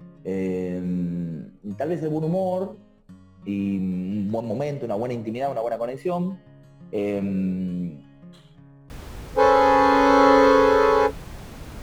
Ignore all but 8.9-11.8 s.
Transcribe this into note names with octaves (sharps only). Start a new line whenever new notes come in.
C#4 G#4 A4 B4 C5 G#5